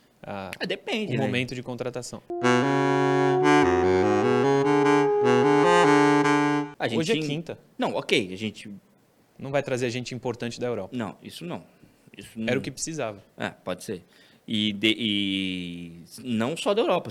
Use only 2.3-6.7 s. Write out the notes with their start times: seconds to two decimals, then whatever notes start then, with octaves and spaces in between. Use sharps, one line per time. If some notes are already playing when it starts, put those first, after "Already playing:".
Already playing: F4
2.43 B2
2.63 C#3 F#4
3.43 D3
3.64 F2
3.83 F#2
4.03 G#2
4.23 B2 G#4
4.44 C#3
4.64 D3
4.84 D3
5.24 B2
5.44 D3
5.64 F3
5.85 D3
6.24 D3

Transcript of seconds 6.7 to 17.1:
Gente, Hoje é quinta. Não, ok, a gente... Não vai trazer gente importante da Europa. Não, isso não. Isso não... Era o que precisava. É, pode ser. E, de, e não só da Europa.